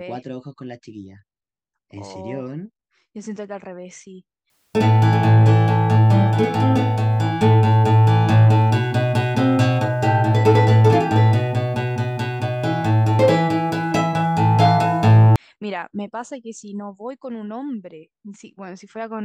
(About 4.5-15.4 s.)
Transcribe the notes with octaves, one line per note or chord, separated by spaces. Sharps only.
A3
A2 B3
E3
A3
A2
E3 A3
A2
A2
E3 G3
E3
A3
B3
A2
C4
A2 B3
A2
E3
A2 A3
A2
A2
E3
A2
A2
B2
B2
B2
B2 C4
B2
B2
A2 G4
A2
B4
A2 A4
B4
A2 B4
A4
E3 F4
G4
A2
B4
B2
B2
B2
B2
B2
B2
E3
A2
A2
C5
E3 B4
E3
E3
E3 E5
E3
A2
E3 F5
E3
A2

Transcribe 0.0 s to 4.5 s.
cuatro ojos con las chiquillas. ¿En serio, Oh, weón? yo siento que al revés, sí.